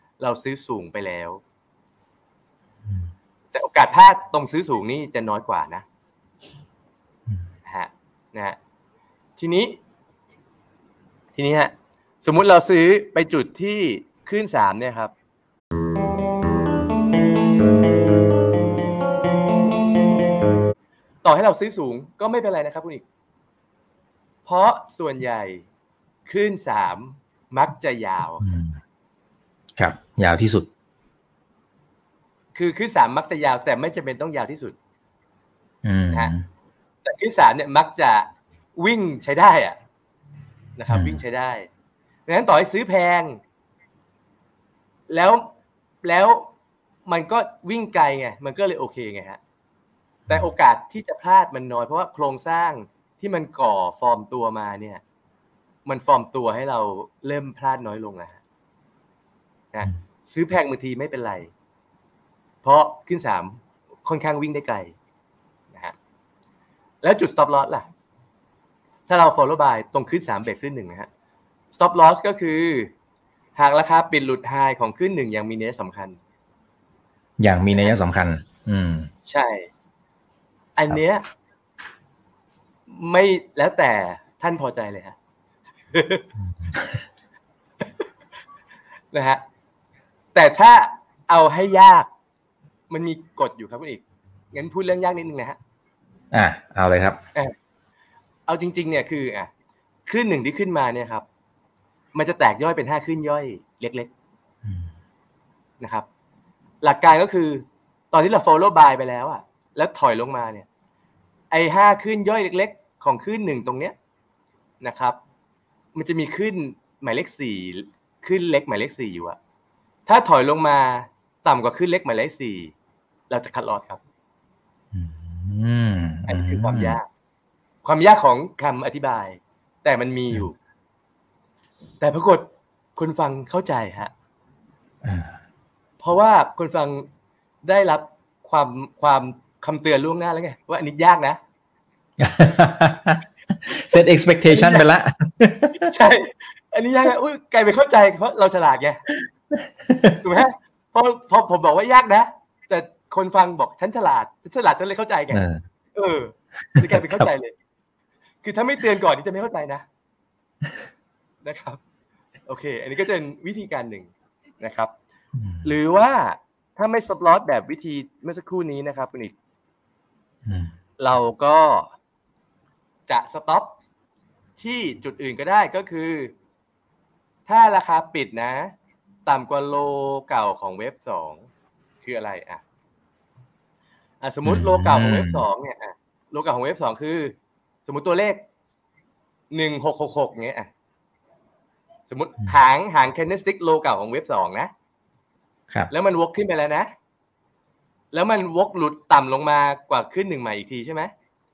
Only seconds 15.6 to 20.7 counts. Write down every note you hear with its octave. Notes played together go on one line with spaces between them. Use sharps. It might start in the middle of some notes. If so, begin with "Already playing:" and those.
E2
G3
G3
E2
D4
A3
E3
A3
G#2
E3
G#2
D4
F3
F3
C#4
F3
A3
A3
F3
F3
G#2